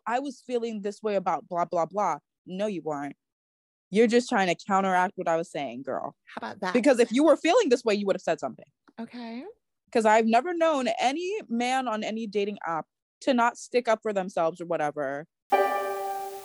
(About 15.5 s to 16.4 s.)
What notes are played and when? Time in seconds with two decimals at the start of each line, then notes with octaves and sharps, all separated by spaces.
15.52 G4 D5 G5